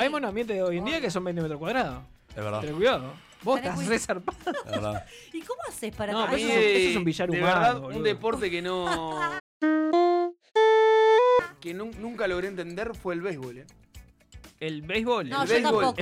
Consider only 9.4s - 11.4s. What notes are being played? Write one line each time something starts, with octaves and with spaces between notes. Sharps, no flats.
D#4
F4
A4
B4